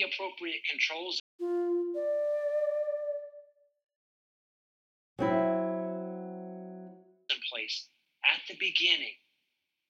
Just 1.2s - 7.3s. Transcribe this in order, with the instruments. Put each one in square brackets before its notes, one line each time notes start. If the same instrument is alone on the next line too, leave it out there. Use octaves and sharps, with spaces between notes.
[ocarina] F4
D5
[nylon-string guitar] F#3 C4 E4